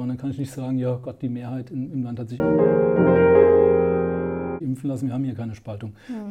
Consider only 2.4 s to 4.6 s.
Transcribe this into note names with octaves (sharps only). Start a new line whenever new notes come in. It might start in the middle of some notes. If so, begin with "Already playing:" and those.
Already playing: F1 D#2 D#3 A#4 C#5
G#4 C5
F1 F2 C3 A#4
C5
A#4
G#4 C5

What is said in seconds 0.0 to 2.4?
Und dann kann ich nicht sagen, ja Gott, die Mehrheit in, im Land hat sich